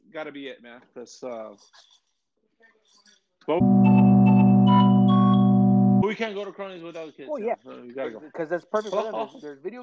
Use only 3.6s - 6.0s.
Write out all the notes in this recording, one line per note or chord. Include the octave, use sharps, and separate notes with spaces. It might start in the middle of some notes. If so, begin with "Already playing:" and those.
Already playing: B2 G3 B3
A5
A5
B5
C#6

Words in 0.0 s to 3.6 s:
got to be it, man. Because uh, well,